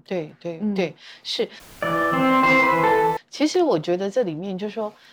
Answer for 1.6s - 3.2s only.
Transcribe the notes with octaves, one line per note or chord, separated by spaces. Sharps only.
E3 D5
C4 C5
E3 C5
B4
E3
A4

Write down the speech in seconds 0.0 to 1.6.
对对嗯。对，是。